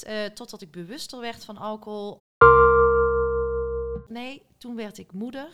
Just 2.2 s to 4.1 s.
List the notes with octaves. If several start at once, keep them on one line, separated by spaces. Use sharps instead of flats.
C2 A#4 C6 D6 F6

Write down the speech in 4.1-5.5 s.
Nee, toen werd ik moeder.